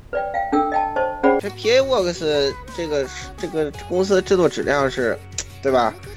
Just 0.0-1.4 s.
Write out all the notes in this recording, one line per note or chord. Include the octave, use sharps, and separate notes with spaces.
B4 D5 G5
F5 G5
D4 A4 G5 E6
D#5 G5 A5
C5 D#5 A5 C#6
C#4 G#4 C5 D5 F#5 B5